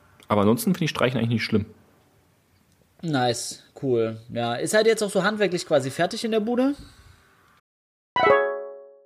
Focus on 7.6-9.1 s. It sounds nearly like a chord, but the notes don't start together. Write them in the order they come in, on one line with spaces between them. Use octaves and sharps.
B5 F#5 E5 G#4 C#5